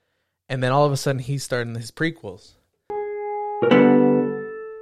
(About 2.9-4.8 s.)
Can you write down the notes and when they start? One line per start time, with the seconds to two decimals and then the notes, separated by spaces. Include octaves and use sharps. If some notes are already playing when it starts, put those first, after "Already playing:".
Already playing: G#4
3.63 A#4
3.71 D3 G3 B3 A4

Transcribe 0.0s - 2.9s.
And then all of a sudden, he's starting his prequels.